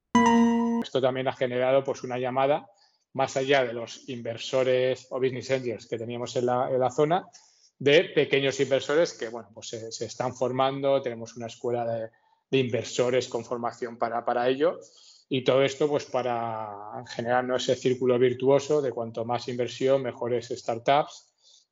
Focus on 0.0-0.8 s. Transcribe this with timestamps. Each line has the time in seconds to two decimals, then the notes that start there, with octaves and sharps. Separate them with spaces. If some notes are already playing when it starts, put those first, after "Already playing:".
0.15 A#3 B5
0.26 A#5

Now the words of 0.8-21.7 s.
Esto también ha generado pues una llamada más allá de los inversores o business angels que teníamos en la, zona, de pequeños inversores que, bueno, pues se, están formando, tenemos una escuela de, inversores con formación para, para ello y todo esto, pues para generar ese círculo virtuoso de cuanto más inversión, mejores startups